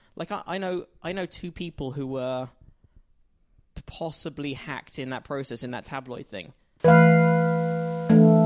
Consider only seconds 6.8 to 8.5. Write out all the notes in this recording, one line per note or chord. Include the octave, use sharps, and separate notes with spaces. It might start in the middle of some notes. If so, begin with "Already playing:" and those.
E3 A3 B4 F5
E3 A3 D4